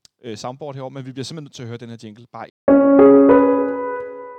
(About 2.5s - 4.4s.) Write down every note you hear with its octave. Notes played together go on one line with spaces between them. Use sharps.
C#4
G#4
B4